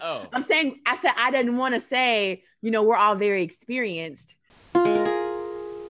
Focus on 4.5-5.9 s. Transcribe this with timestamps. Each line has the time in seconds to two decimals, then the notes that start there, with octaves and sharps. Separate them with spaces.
4.75 F4
4.85 G#3
4.95 A#4
5.05 G#4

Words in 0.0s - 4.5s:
Oh, I'm saying, I said I didn't want to say, you know, we're all very experienced